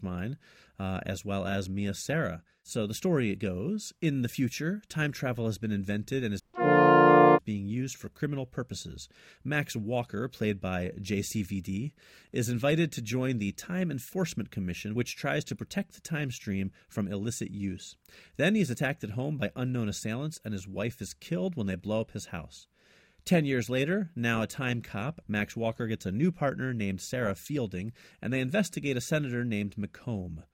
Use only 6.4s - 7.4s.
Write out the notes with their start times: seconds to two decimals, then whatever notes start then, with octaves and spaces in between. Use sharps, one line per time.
6.57 D3 F3 A#3 F4